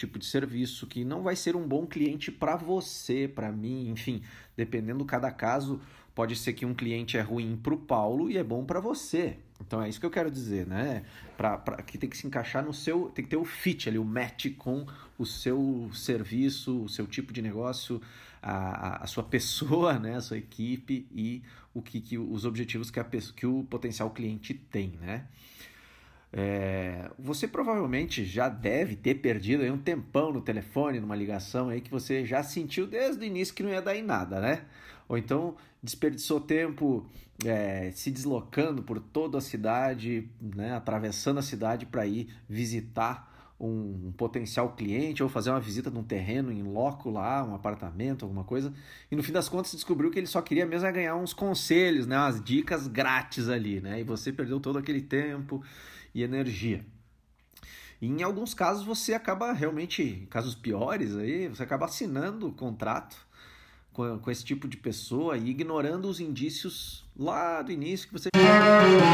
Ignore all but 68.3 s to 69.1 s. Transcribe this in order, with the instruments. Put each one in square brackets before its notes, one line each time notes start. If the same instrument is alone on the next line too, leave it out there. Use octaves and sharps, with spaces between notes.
[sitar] F#3
G#3
G#3
F#3
E3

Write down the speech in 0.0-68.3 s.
tipo de serviço, que não vai ser um bom cliente para você, para mim, enfim, dependendo cada caso, pode ser que um cliente é ruim para o Paulo e é bom para você. Então é isso que eu quero dizer, né? Pra, pra, que tem que se encaixar no seu. Tem que ter o fit ali, o match com o seu serviço, o seu tipo de negócio, a, a, sua pessoa, né? A sua equipe e o que, que os objetivos que, a, que o potencial cliente tem, né? É, você provavelmente já deve ter perdido aí um tempão no telefone, numa ligação aí que você já sentiu desde o início que não ia dar em nada, né? Ou então desperdiçou tempo é, se deslocando por toda a cidade, né, atravessando a cidade para ir visitar um, um, potencial cliente ou fazer uma visita num terreno em loco lá, um apartamento, alguma coisa, e no fim das contas descobriu que ele só queria mesmo ganhar uns conselhos, né, umas dicas grátis ali, né, e você perdeu todo aquele tempo e energia. E em alguns casos você acaba realmente, em casos piores aí, você acaba assinando o contrato com, com esse tipo de pessoa e ignorando os indícios lá do início que você